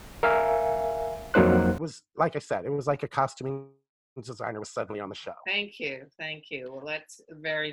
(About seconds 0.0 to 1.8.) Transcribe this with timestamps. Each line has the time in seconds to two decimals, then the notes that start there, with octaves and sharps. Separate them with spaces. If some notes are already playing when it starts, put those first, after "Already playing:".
0.23 A#4 E5 F5 G#5
1.34 F2 F#3 A#3 D#4 C5 F#6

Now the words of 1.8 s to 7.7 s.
was like I said, it was like a costuming designer was suddenly on the show. Thank you, thank you. Well, that's a very